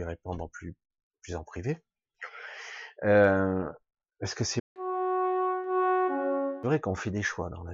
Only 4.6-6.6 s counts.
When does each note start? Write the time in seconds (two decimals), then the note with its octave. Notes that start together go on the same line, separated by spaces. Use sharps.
4.78 F#4
5.67 F#4
6.09 C#4